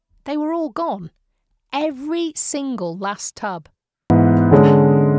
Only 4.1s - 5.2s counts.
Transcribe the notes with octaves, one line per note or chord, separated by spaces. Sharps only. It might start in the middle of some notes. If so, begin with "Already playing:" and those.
Already playing: G#2 E3 B3
D3 G#3 C#4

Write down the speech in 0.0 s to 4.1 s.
they were all gone. Every single last tub.